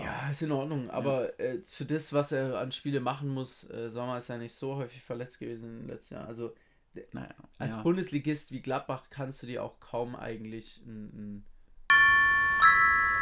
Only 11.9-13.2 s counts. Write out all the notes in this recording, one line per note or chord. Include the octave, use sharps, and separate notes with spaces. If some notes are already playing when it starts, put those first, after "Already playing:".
Already playing: C#6 F6 A6 D7 G7
C#6 E6 G#6 B6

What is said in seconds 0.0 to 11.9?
Ja, ist in Ordnung, aber äh, für das, was er an Spiele machen muss, äh, Sommer ist ja nicht so häufig verletzt gewesen in den letzten Jahren. Also Naja, als ja. Bundesligist wie Gladbach kannst du dir auch kaum eigentlich einen, einen